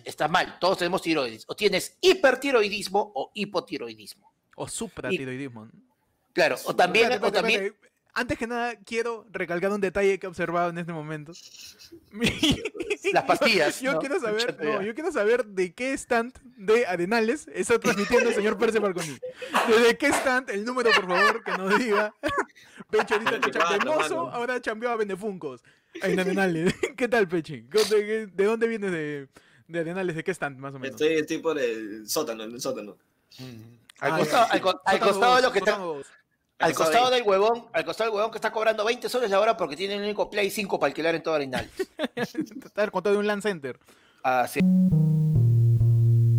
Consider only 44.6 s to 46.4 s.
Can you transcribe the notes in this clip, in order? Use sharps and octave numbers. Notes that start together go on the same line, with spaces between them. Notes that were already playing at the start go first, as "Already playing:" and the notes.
Already playing: F#3
D#3
A#2
A#2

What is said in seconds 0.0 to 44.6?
está mal, todos tenemos tiroides. O tienes hipertiroidismo o hipotiroidismo. O supratiroidismo. ¿no? Claro, o también, Espérate, o también. Antes que nada, quiero recalcar un detalle que he observado en este momento. Las pastillas, Yo ¿no? quiero saber, no, yo quiero saber de qué stand de Arenales está transmitiendo el señor Percy Falconi. ¿Desde qué stand? El número, por favor, que nos diga. Peche ahorita que cha- de 24, mozo, mano. ahora chambeó a Vendefuncos. En Arenales. ¿Qué tal, Peche? ¿De, dónde vienes de, de Arenales? ¿De qué stand, más o menos? Estoy, estoy por el sótano, en el sótano. al Ah, costado, al costado de dos, lo que está, sótano dos. Al costado costado de- del huevón, al costado del huevón que está cobrando 20 soles la hora porque tiene el único Play 5 para alquilar en todo Arenal. Está al contado de un Land Center. Así